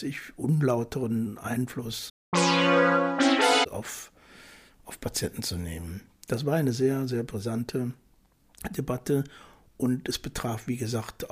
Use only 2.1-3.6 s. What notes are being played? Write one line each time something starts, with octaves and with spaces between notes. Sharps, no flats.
F3 C#4 B4
C4 C#4 E4
G#4 A4 B4 F5 F#5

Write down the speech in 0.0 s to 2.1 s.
ich, unlauteren Einfluss